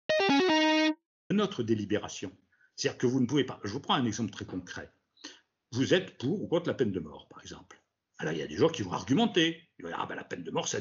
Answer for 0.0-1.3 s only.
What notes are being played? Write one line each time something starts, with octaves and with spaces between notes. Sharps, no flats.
D#5
G4
C#4
F#4
D#4